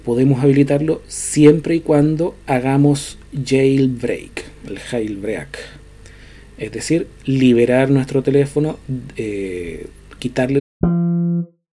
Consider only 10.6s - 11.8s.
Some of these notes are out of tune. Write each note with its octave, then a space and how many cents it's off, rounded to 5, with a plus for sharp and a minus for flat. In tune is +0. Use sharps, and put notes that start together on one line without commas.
F3 -30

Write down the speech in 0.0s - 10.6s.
podemos habilitarlo siempre y cuando hagamos jailbreak, el jailbreak. Es decir, liberar nuestro teléfono, eh, quitarle